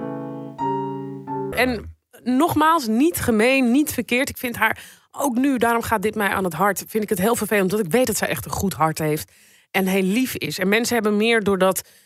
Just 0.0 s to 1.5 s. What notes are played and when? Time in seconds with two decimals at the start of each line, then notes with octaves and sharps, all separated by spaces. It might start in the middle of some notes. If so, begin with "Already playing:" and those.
Already playing: C#3 E3 A3
0.58 C#3 G3 A#5
1.27 C#3 G3 A5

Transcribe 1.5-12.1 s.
En nogmaals, niet gemeen, niet verkeerd. Ik vind haar ook nu, daarom gaat dit mij aan het hart. Vind ik het heel vervelend, omdat ik weet dat zij echt een goed hart heeft. En heel lief is. En mensen hebben meer doordat